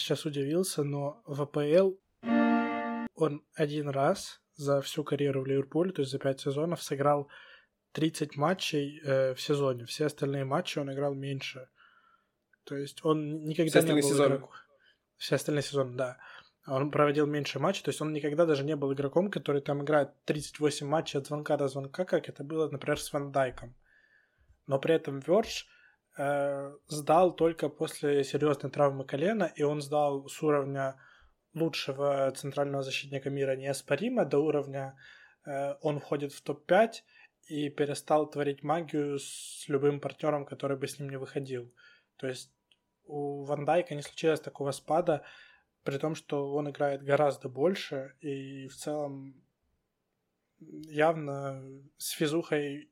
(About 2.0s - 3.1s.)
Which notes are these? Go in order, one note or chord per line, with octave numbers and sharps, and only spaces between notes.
A#3 D4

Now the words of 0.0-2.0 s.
сейчас удивился, но в АПЛ